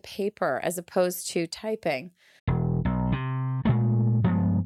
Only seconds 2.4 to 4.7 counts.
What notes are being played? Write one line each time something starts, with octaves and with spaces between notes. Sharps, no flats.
E1
B1
C3
A#2 G#3 A3
G2 F3 G#3 B3